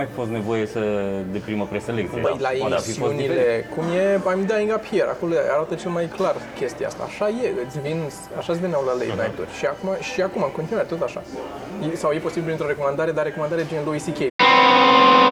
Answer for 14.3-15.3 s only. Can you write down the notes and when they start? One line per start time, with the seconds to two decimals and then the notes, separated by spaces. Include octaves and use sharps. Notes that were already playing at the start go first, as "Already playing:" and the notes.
14.40 B3 C4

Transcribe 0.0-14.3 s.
mai fi fost nevoie să de primă preselecție. Băi, la Poate ar fi fost emisiunile, diferit. cum e I'm Dying Up Here, acolo arată cel mai clar chestia asta. Așa e, îți vin, așa îți veneau la late night-uri. Și acum, și acum, în continuare, tot așa. E- Sau e posibil într-o recomandare, dar recomandare gen Louis C.K.